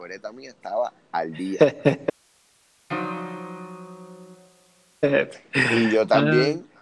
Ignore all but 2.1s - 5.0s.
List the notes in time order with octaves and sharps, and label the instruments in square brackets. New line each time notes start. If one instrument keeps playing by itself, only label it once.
[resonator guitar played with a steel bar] F3 F#3 D#4 C5 D5